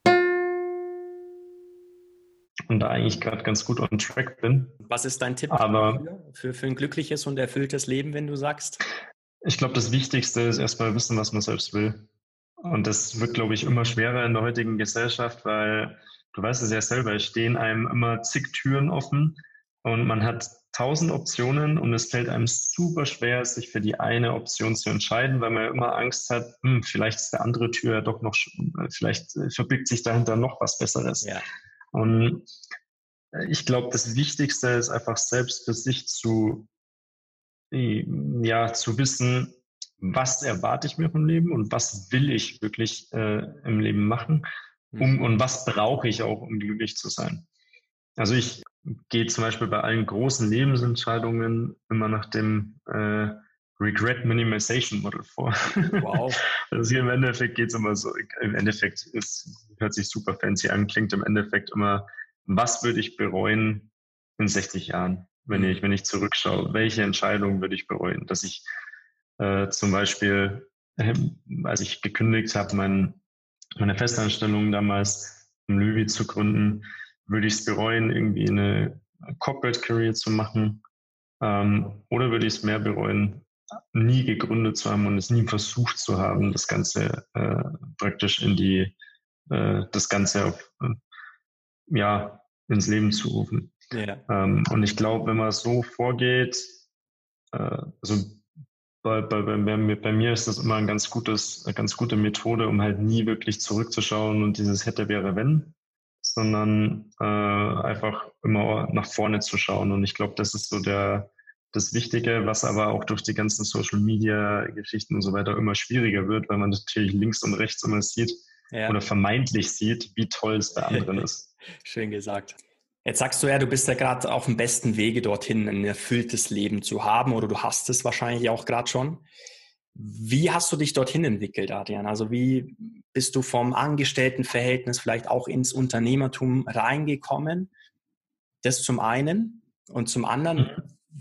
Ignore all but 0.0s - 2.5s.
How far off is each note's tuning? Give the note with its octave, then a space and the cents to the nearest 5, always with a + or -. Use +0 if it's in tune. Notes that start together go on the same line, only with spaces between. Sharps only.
F4 +35